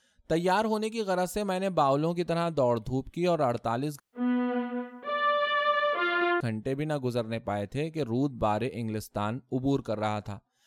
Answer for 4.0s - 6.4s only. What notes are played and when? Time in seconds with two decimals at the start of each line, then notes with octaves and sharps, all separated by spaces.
4.18 B3
5.07 D5
5.97 F4